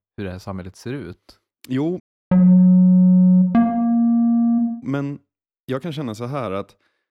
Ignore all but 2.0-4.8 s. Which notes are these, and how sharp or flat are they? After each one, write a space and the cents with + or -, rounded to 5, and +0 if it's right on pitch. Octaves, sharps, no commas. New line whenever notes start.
F#3 -20
A#3 +5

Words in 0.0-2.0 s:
hur det här samhället ser ut. Jo,